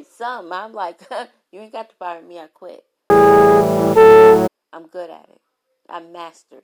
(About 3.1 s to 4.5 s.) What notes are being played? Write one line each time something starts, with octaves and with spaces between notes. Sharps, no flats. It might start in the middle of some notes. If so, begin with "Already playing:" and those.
Already playing: A2 E3 G3 G#4
A2 F#3 A4